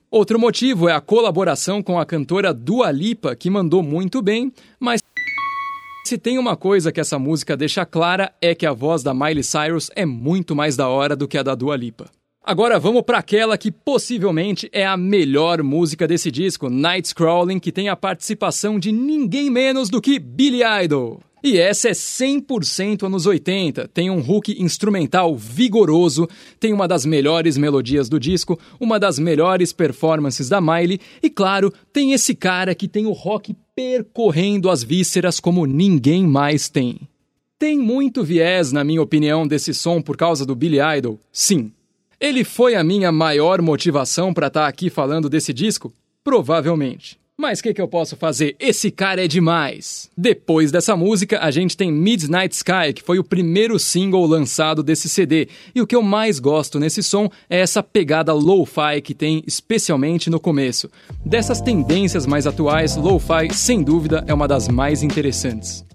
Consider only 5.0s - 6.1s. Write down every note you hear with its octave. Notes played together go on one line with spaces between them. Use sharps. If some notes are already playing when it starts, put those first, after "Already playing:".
B6
C#7
C#6